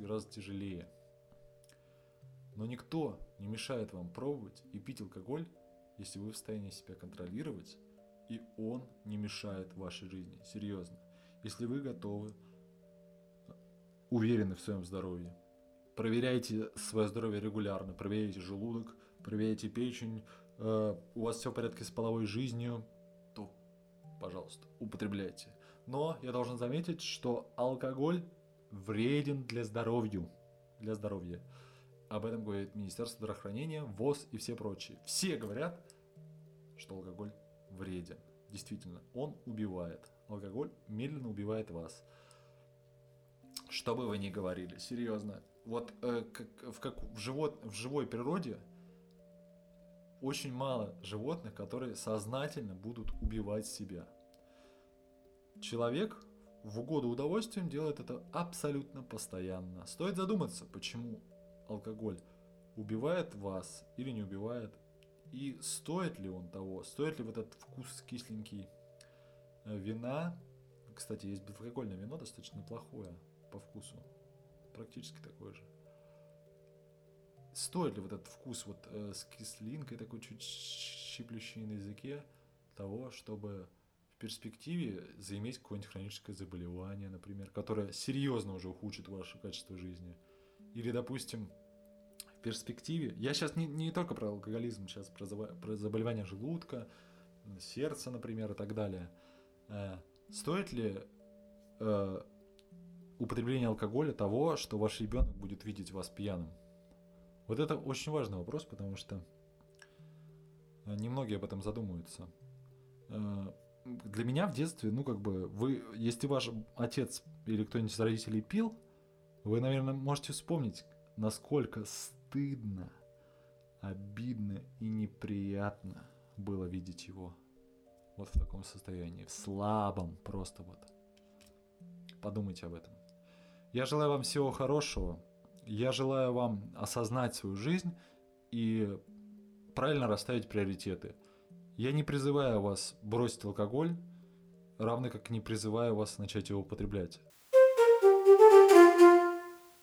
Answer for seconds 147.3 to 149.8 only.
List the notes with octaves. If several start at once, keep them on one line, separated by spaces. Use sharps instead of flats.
C5
A#4
G4
G4
A4
G4
G4
F4
F4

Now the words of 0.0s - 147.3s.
гораздо тяжелее. Но никто не мешает вам пробовать и пить алкоголь, если вы в состоянии себя контролировать и он не мешает вашей жизни. Серьезно. Если вы готовы, уверены в своем здоровье, проверяйте свое здоровье регулярно, проверяйте желудок, проверяйте печень, э, у вас все в порядке с половой жизнью, то, пожалуйста, употребляйте. Но я должен заметить, что алкоголь вреден для здоровья. Для здоровья. Об этом говорит Министерство здравоохранения, ВОЗ и все прочие. Все говорят, что алкоголь вреден. Действительно, он убивает. Алкоголь медленно убивает вас. Что бы вы ни говорили, серьезно. Вот э, как, в, как, в, живот, в живой природе очень мало животных, которые сознательно будут убивать себя. Человек в угоду удовольствием делает это абсолютно постоянно. Стоит задуматься, почему алкоголь убивает вас или не убивает, и стоит ли он того? Стоит ли вот этот вкус кисленький э, вина? Кстати, есть безалкогольное вино, достаточно плохое по вкусу. Практически такое же. Стоит ли вот этот вкус вот э, с кислинкой, такой чуть щиплющий на языке, того, чтобы в перспективе заиметь какое-нибудь хроническое заболевание, например, которое серьезно уже ухудшит ваше качество жизни. Или, допустим, перспективе, я сейчас не, не только про алкоголизм, сейчас про, про заболевания желудка, сердца, например, и так далее. Э, стоит ли э, употребление алкоголя того, что ваш ребенок будет видеть вас пьяным? Вот это очень важный вопрос, потому что э, немногие об этом задумываются. Э, для меня в детстве, ну как бы, вы, если ваш отец или кто-нибудь из родителей пил, вы, наверное, можете вспомнить, насколько стыдно, обидно и неприятно было видеть его. вот в таком состоянии, в слабом просто вот. Подумайте об этом. Я желаю вам всего хорошего. Я желаю вам осознать свою жизнь и правильно расставить приоритеты. Я не призываю вас бросить алкоголь, равно как не призываю вас начать его употреблять.